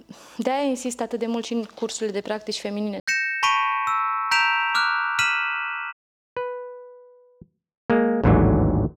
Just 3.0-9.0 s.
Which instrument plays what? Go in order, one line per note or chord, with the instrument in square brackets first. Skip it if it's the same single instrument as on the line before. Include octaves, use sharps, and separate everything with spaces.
[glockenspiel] G6 A#6 C#7 E7
A5 B5 C#6 B6 D7 D#7
E6
A#5 G6 B6 D7 E7 F7
D6 F6 F#6
F6 B6 D#7 E7 F#7
[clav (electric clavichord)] B4
G#3 A#3
A1 D#2 G#2 D3 E3 F#3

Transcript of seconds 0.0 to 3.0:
de-aia insist atât de mult și în cursurile de practici feminine.